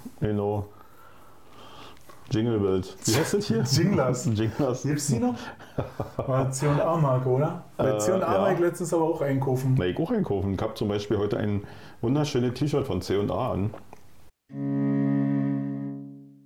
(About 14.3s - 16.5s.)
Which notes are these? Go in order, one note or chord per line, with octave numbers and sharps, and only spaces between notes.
C#3 G#3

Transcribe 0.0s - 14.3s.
genau. Jingle Bells. Wie heißt das hier? Jinglers. Jinglers. Gibt's die noch? War C&A-Marke, oder? Bei Äh, C&A ja. war ich letztens aber auch einkaufen. Na, ich auch einkaufen. Ich habe zum Beispiel heute ein wunderschönes T-Shirt von C&A an.